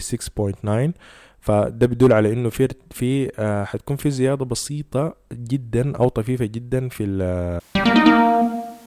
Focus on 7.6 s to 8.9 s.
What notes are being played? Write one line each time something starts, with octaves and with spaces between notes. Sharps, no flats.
G3
A#3
D#4
A#3